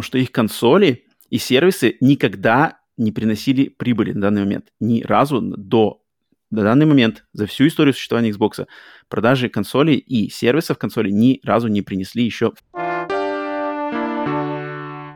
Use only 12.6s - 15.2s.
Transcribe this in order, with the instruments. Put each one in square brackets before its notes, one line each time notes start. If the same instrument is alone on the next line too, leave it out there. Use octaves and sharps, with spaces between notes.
[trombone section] E3 D4 F4
[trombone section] D4 [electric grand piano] G4 D5 F5
[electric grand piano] A#3 E4
D3 F#4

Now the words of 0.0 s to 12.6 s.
что их консоли и сервисы никогда не приносили прибыли на данный момент. Ни разу до, до данный момент, за всю историю существования Xbox, продажи консолей и сервисов консолей ни разу не принесли еще